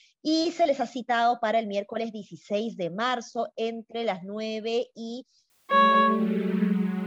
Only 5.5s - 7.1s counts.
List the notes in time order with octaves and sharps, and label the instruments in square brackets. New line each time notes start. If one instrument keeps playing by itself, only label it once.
[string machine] G3 A3 [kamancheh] C#5
[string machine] F#3 G#3
F#3 G#3